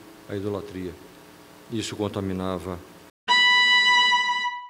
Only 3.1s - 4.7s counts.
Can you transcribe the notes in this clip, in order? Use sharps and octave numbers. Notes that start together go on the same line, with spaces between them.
B5